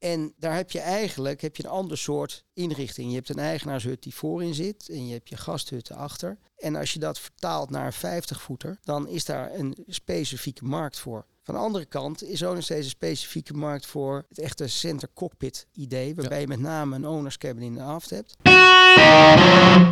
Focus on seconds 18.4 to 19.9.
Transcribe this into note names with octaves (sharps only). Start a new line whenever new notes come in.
F#4
D#4 G4
F3 F#3